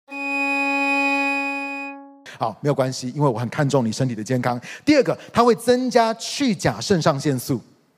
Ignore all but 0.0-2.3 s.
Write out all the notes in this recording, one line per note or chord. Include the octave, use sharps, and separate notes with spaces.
C#4 D#7